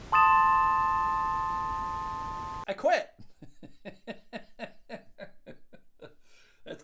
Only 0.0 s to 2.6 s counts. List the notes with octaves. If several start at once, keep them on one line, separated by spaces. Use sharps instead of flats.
A5 C6 D#6 A6 E7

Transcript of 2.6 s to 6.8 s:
I quit. That's